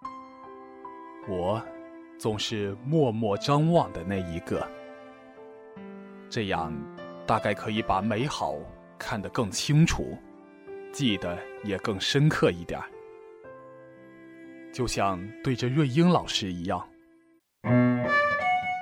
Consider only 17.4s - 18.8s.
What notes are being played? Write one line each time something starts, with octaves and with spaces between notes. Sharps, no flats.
B2
D5
F#5